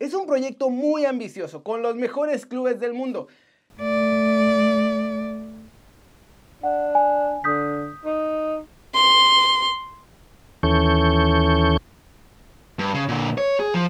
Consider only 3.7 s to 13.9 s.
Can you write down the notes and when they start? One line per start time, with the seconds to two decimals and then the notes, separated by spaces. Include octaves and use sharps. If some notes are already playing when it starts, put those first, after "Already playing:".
3.80 A3 D5
6.63 D4 F#5
6.95 G#5
7.44 D3 D#6 G6 B6
8.05 D#4
8.95 C6
10.63 D#2 E3 C#4 A4 C#6 G6
12.79 G2
12.94 C#3
13.08 A#2 D3
13.38 C#5
13.60 G#4
13.74 F3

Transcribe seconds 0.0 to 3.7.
Es un proyecto muy ambicioso, con los mejores clubes del mundo.